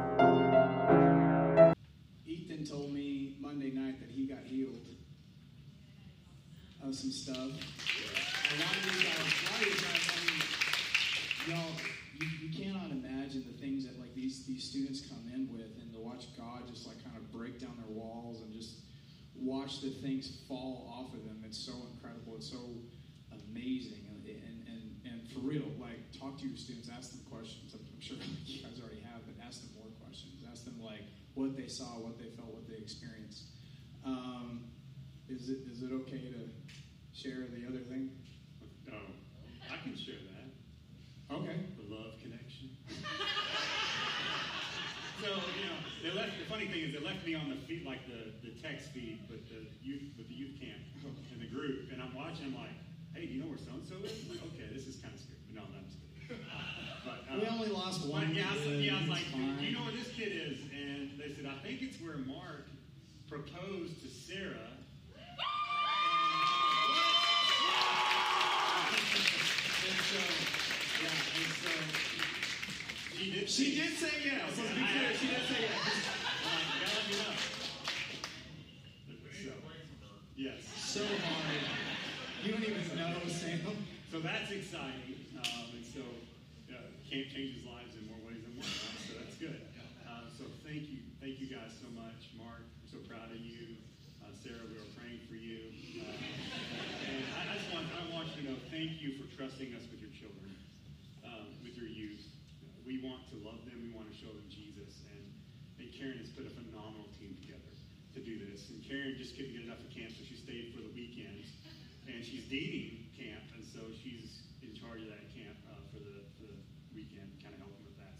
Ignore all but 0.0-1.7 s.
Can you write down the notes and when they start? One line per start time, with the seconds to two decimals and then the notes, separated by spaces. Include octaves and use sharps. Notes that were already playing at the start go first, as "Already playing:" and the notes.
Already playing: C#2 C3 F3
0.18 C#2 C3 F3 F5
0.53 E5
0.88 C#2 C#3 E3
1.57 E3 E5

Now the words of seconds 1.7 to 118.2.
Ethan told me Monday night that he got healed of some stuff. A lot of you guys, a lot of you guys, I mean, y'all, you, you cannot imagine the things that like these these students come in with, to watch God just like kind of break down their walls and just watch the things fall off of them. It's so incredible. It's so amazing, and and and, and for real, like talk to your students, ask them questions. I'm, I'm sure you guys already have, but ask them more questions. Ask them like what they saw, what they felt, what they experienced. Um, is it is it okay to share the other thing? Oh, I can share that. Okay. The love connection. so you know, they left. The funny thing is, it left me on the feed, like the, the text feed, with the youth with the youth camp and the group, and I'm watching. I'm like, hey, do you know where so and so is? I'm like, okay, this is kind of scary. But no, I'm just kidding. But, uh, We only lost one yeah, I was, yeah, I was like, do you know where this kid is? And they said, I think it's where Mark proposed to Sarah. And so, yeah, and so she did. She did say yes. Let's be clear. She did say yes. Yes. So hard. You don't even know, Sam. So that's exciting. Um, and so uh, camp changes lives in more ways than one. So that's good. Uh, so thank you, thank you guys so much, Mark. I'm so proud of you, uh, Sarah. We were praying for you. Uh, and I, I just want I want you to know, thank you for trusting us with your children, um, with your youth. We want to love them. We want to show them Jesus. And, and Karen has put a phenomenal team together to do this. And Karen just couldn't get enough of camp, so she stayed for the weekends. And she's dating camp, and so she's in charge of that camp uh, for the for the weekend, kind of helping with that.